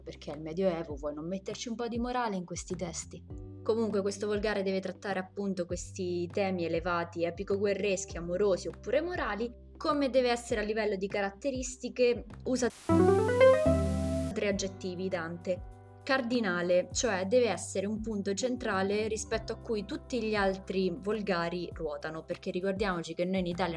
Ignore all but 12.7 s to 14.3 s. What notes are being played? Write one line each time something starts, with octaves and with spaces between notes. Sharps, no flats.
G2 F#3 C4 E4
F#4
G4
A4
B4
C5
D#5
E2 D#3 G3 C4 E5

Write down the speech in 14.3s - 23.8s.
tre aggettivi Dante cardinale, cioè deve essere un punto centrale rispetto a cui tutti gli altri volgari ruotano, perché ricordiamoci che noi in Italia